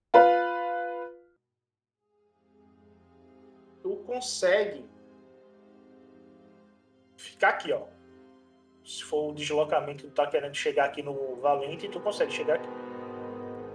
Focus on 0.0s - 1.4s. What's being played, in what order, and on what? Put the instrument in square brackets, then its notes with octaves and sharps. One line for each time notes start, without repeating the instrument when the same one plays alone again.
[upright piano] F4 B4 F5